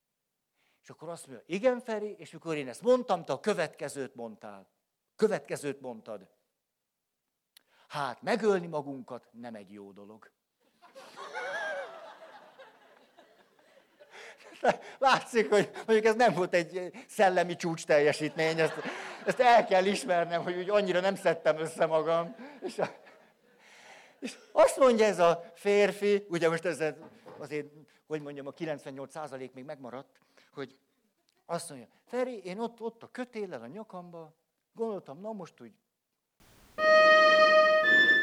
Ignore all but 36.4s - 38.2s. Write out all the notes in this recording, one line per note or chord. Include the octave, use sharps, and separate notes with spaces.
D#5
A6